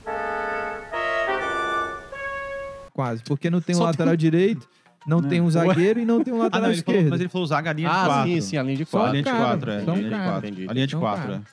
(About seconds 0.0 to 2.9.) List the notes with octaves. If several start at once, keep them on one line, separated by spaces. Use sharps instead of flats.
G#3 A#3 B3 C#4 A4
F4 A#4 C#5 D#5 E5
G#2 C4 F#4 G4
C#2 F#2 F#5 A5 D6
C#5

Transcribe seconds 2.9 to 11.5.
Quase, porque não tem um Só lateral direito, não Né? tem um zagueiro e não tem um Ah, lateral não, ele falou, esquerdo. mas ele falou zaga, a linha de Ah, quatro. sim, sim, a linha de Só A quatro. linha de quatro, é. só A linha de quatro. Entendi. A linha de Só quatro, cara.